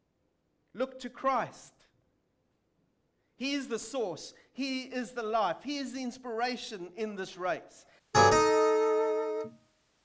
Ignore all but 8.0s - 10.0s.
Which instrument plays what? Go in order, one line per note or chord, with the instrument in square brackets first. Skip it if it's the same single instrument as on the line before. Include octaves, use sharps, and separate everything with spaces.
[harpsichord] G2 F#3 G#4 [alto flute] A4
[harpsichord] D#4 D#5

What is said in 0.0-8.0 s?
Look to Christ. He is the source. He is the life. He is the inspiration in this race.